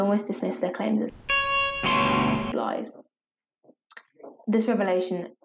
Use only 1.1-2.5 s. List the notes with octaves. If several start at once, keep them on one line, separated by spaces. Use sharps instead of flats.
C#5
D2 G2 B2 C#5 C6